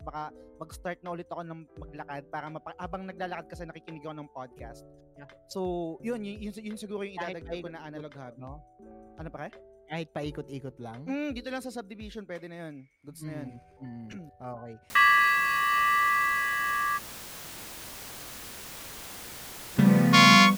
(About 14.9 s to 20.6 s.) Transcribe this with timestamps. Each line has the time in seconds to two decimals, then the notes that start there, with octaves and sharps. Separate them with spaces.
14.95 C#6 D6 G#6 A#6 B6 F#7
19.78 C#3 F3 G3 A3 B3
20.13 F4 C#6